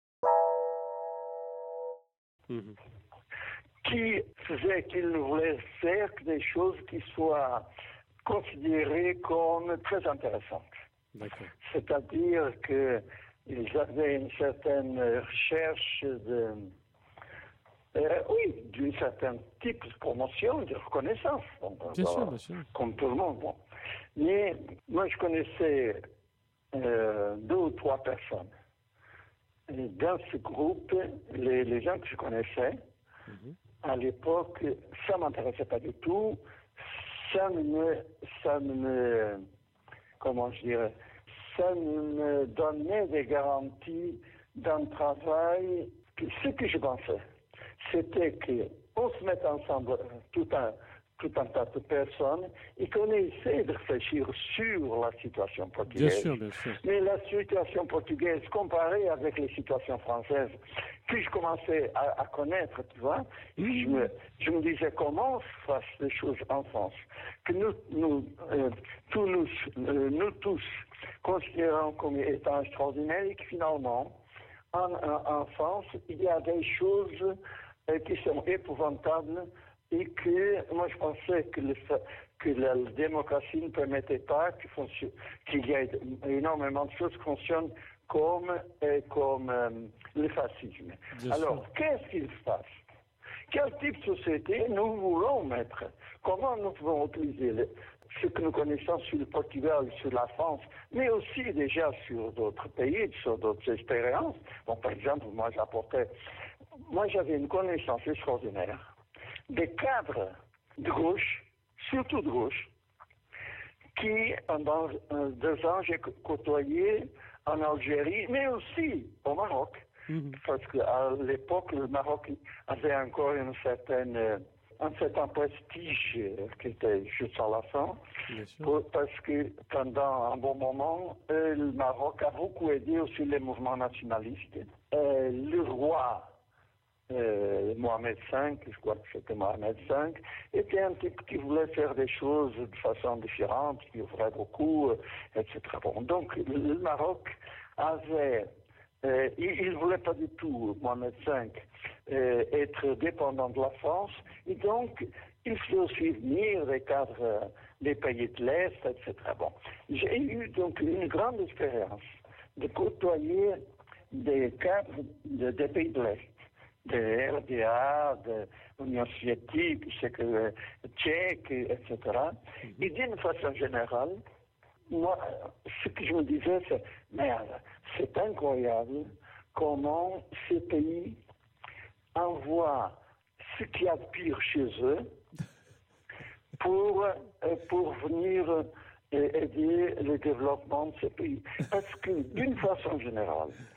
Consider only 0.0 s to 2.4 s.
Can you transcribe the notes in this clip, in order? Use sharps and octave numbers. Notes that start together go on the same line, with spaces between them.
B4 D5 E5 G#5 A#5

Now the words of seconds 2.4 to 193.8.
Mhm. Qui faisaient qu'ils ne voulaient faire des choses qui soient considérées comme très intéressantes. C'est-à-dire qu'ils avaient une certaine recherche de euh, oui, d'un certain type de promotion, de reconnaissance. bien sûr, bien sûr. Comme tout le monde. Bon. Mais moi, je connaissais euh, deux ou trois personnes. Et dans ce groupe, les, gens que je connaissais, mhm. À l'époque, ça ne m'intéressait pas du tout. Ça ne me, ça ne me, comment je dirais, ça ne me donnait des garanties d'un travail ce que je pensais c'était qu'on se mette ensemble tout un, tout un tas de personnes et qu'on essaie de réfléchir sur la situation portugaise. Bien sûr, bien sûr. Mais la situation portugaise comparée avec les situations françaises, puis je commençais à, connaître, tu vois, je, me, je me disais comment se fassent les choses en France, que nous, nous, euh, tous, nous, euh, nous tous considérons comme étant extraordinaire et que finalement, en, en France, il y a des choses euh, qui sont épouvantables et que moi je pensais que, que la démocratie ne permettait pas qu'il y ait énormément de choses qui fonctionnent comme, euh, comme euh, le fascisme. Alors, qu'est-ce qu'il se passe? Quel type de société nous voulons mettre? Comment nous pouvons utiliser ce que nous connaissons sur le Portugal, sur la France, mais aussi déjà sur d'autres pays, sur d'autres expériences? Bon, par exemple, moi j'apportais moi j'avais une connaissance extraordinaire des cadres de gauche, surtout de gauche, qui pendant deux ans j'ai côtoyé en Algérie, mais aussi au Maroc, mhm. parce qu'à l'époque le Maroc avait encore une certaine un certain prestige qui était juste à la fin, parce que pendant un bon moment, euh, le Maroc a beaucoup aidé aussi les mouvements nationalistes. Euh, le roi euh, Mohamed V, je crois que c'était Mohamed V, était un type qui voulait faire des choses de façon différente, qui ouvrait beaucoup, euh, etc. Donc le Maroc avait, euh, il ne voulait pas du tout, Mohamed V, être dépendant de la France, et donc il faisait aussi venir des cadres des pays de l'Est, etc. J'ai eu donc une grande expérience de côtoyer des cadres des pays de l'Est de RDA, de l'Union soviétique, tchèque, etc. Mhm. Et d'une façon générale, moi, ce que je me disais, c'est, merde, c'est incroyable comment ces pays envoient ce qu'il y a de pire chez eux pour, euh, pour venir aider le développement de ces pays. Parce que, d'une façon générale,